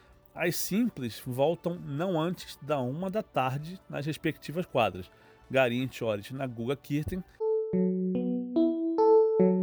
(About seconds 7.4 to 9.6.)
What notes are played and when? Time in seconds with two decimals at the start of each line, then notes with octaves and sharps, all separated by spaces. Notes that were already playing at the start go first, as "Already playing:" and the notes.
Already playing: A4
7.73 F#3
8.15 B3
8.56 E4
8.98 A4
9.40 F#3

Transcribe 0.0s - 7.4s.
As simples voltam não antes da 1 da tarde nas respectivas quadras. Garim Chorit na Guga Kirten,